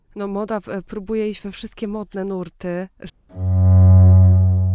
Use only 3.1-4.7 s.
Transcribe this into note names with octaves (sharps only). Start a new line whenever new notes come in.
F#2